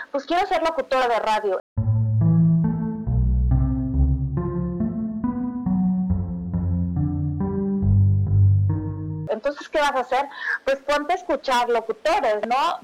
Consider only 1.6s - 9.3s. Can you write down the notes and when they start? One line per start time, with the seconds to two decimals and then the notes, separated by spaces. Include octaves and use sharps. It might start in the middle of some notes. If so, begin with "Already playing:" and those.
1.78 A2
2.21 E3
2.64 A3
3.07 B1
3.51 C3
3.94 C#2
4.37 F3
4.80 A3
5.24 B3
5.66 F#3
6.10 F2
6.54 F2
6.96 D3
7.40 G3
7.82 G1
8.27 G1
8.70 D#3